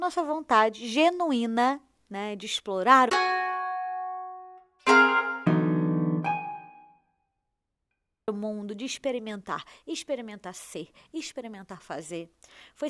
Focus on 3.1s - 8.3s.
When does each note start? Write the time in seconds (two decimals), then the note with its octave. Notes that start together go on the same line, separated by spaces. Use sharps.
3.11 F#4 G#5
4.87 C4 G#4 A#4 F5
5.47 D3 E3 F#3 B3 D#4
6.24 G5 G#5